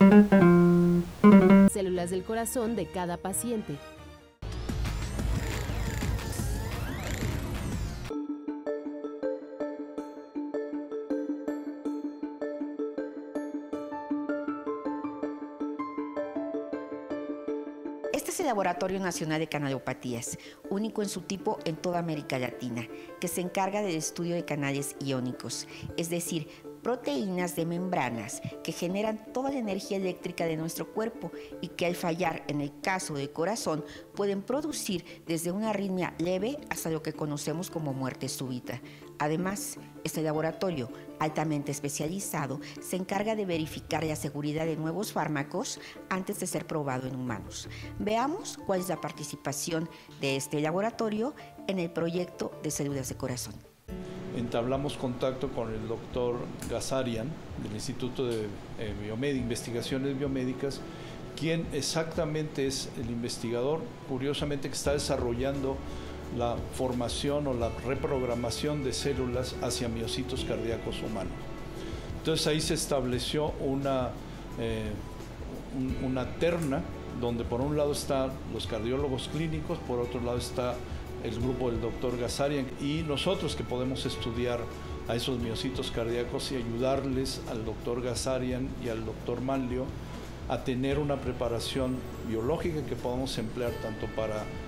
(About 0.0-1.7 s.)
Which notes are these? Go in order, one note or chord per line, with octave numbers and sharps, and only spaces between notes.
G3
G#3
G3
F3
G#3
G3
F#3
G3